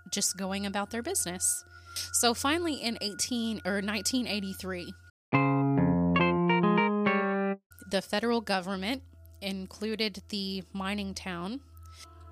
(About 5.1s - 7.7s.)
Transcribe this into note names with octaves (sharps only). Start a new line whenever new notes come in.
C#3 C5
F2
C#5
F3 C5
A#4
G#3
A#4
G3 C#5